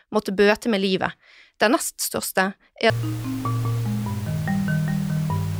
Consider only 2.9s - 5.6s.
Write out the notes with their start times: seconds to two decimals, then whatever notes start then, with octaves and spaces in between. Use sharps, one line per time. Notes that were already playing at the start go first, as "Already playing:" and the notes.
Already playing: A#2
3.03 D#4
3.24 C4
3.45 A#2
3.65 A#2
3.86 G#3
4.06 G2
4.26 D#3
4.48 G3
4.68 D#3
4.88 G3
5.10 D#3
5.30 G2